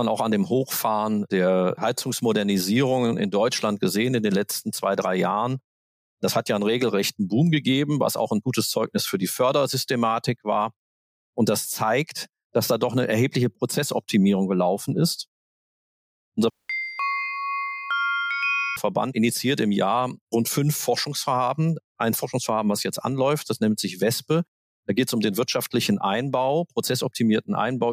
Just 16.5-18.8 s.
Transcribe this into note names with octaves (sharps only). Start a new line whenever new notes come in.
C7
C#6
F6
C#7
D#7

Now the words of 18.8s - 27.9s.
Verband initiiert im Jahr rund fünf Forschungsvorhaben. Ein Forschungsvorhaben, was jetzt anläuft, das nennt sich WESPE. Da geht es um den wirtschaftlichen Einbau, prozessoptimierten Einbau